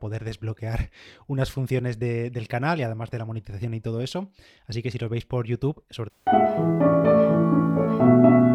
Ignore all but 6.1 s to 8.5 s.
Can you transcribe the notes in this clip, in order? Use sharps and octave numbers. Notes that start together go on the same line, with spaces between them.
F#5
G#3 E5
E3
C#4 D5
A3 D5
E3
C#4
A3 C#5
B2 E5
C#4 E5